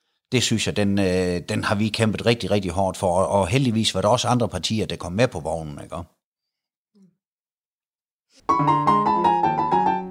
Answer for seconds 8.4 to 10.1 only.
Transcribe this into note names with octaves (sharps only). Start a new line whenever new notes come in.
B5 C#6
D3
A#5 C6
G#3 A#5 C6
A5 B5
F3
G#5 A#5
D#2 G5 A5
A5 B5
F#3 G#5 A#5
G5 A5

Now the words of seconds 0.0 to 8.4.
Det synes jeg, den, den har vi kæmpet rigtig, rigtig hårdt for, og, og heldigvis var der også andre partier, der kom med på vognen. Ikke?